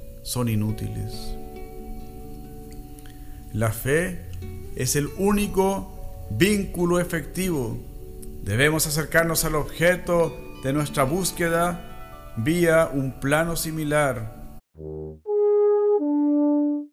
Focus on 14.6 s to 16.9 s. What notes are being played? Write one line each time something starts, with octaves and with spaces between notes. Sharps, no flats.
D#2
G#4
D4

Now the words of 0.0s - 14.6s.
son inútiles. La fe es el único vínculo efectivo. Debemos acercarnos al objeto de nuestra búsqueda vía un plano similar.